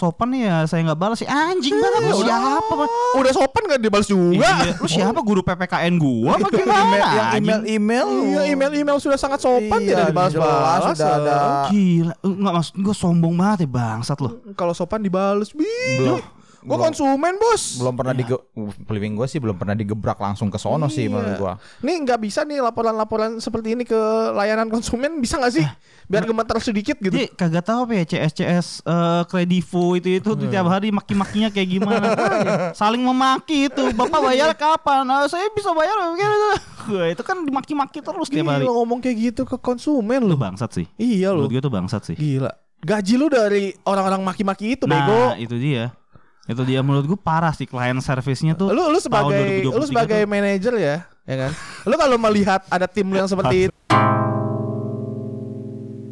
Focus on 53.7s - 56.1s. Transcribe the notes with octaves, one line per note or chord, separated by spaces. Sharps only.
A2 C3 G#3 C4